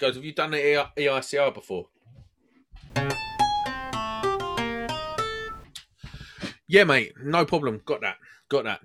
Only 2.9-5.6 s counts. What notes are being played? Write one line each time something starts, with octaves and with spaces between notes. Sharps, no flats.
C#3
A5
G#5
C4
A3
G4
F4
A#3
D#4
A4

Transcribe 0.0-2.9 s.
goes, "Have you done the EICR before?"